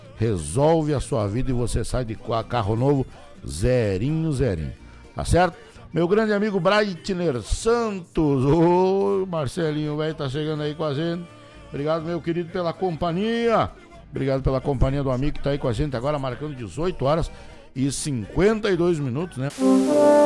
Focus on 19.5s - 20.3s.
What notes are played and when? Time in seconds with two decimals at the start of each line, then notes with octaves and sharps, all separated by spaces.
19.59 G3 C4
19.87 C2 C3 G3 A3 D4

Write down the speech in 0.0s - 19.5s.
resolve a sua vida e você sai de carro novo zerinho, zerinho. Tá certo? Meu grande amigo Breitner Santos. Ô, Marcelinho, velho, tá chegando aí com a gente. Obrigado, meu querido, pela companhia. Obrigado pela companhia do amigo que tá aí com a gente agora, marcando 18 horas e 52 minutos, né?